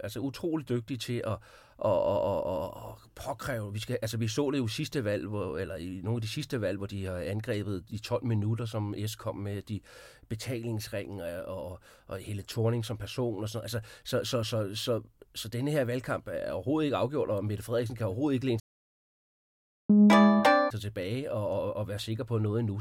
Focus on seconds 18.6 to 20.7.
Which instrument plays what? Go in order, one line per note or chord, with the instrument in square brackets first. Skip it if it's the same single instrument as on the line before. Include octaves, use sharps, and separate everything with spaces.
[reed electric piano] G#3
[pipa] E4 G#4 D5
C4 D4 D5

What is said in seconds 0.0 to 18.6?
Altså utrolig dygtig til at, og, og, og, og påkræve. Vi, skal, altså, vi så det jo sidste valg, hvor, eller i nogle af de sidste valg, hvor de har angrebet de 12 minutter, som S kom med, de betalingsringen og, og hele Torning som person og sådan altså, så, så, så, så, så denne her valgkamp er overhovedet ikke afgjort, og Mette Frederiksen kan overhovedet ikke læne